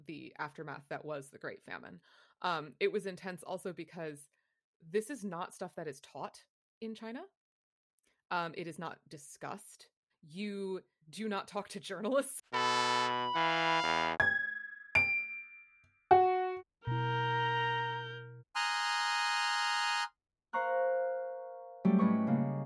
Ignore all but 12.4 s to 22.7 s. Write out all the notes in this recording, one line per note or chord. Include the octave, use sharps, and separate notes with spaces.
B2 A4 B5
E3 F5
E2
G#6
D7
F#4
B2 E4 A#4 A#5 G6
G#5 A#5 C6 D#6 F6 F#6
A#4 C5 F5 A#5 C#6 F#6
F#3 G3 A3 C#4 F#4 G4
A2 C#4 B4 D#5 C#6
C#3 A#3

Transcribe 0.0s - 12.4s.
the aftermath that was the Great Famine. Um, it was intense also because this is not stuff that is taught in China. Um, it is not discussed. You do not talk to journalists